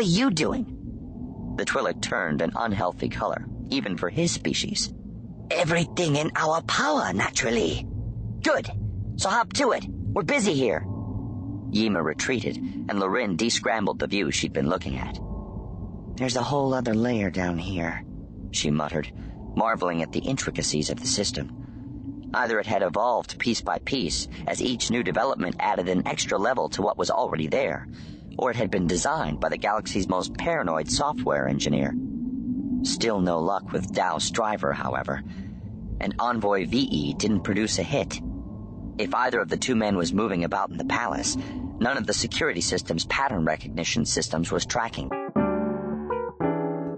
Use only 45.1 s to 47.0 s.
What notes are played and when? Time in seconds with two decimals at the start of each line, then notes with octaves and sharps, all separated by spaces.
45.11 C#4 G4 G#5
45.36 D2 G3 D4 D5
46.10 A#4 B4
46.40 E3 C#4 D4 G4 G#4